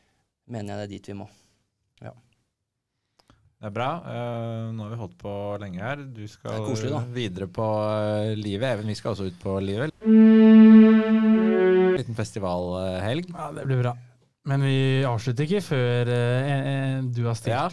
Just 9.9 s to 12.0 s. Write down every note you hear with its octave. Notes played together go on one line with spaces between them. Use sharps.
A3
F#3